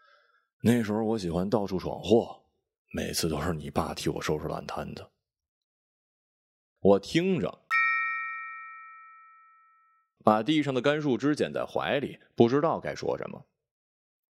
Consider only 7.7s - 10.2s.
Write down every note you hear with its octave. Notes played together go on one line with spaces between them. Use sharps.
E6 A#6 C#7 D7